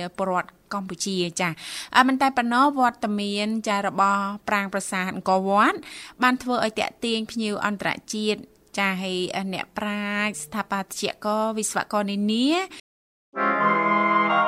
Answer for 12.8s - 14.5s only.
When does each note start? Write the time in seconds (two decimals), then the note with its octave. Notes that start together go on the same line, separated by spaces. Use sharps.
13.36 F3 G#3 C#4 E4 F4 G4
13.59 E3 G#3 C6
14.29 D#5 F5 G5 A#5 C#6 F6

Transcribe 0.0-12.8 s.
ពលរដ្ឋកម្ពុជាចាមិនតែប៉ុណ្ណោះវត្តមានចារបស់ប្រាង្គប្រាសាទអង្គរវត្តបានធ្វើឲ្យតាក់ទាញភ្ញៀវអន្តរជាតិចាហើយអ្នកប្រាជ្ញស្ថាបត្យករវិស្វករនានា